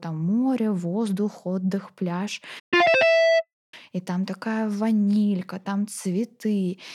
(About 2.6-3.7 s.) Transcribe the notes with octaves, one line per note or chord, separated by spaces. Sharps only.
F4
F5
E5
C5
E5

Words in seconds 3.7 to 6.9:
И там такая ванилька, там цветы.